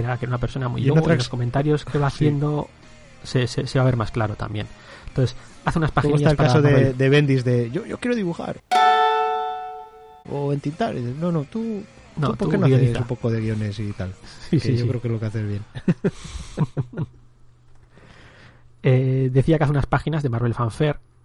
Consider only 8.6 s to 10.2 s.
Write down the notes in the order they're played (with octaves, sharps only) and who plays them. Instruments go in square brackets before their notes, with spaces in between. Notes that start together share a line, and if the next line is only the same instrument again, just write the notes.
[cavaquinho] A4 F#5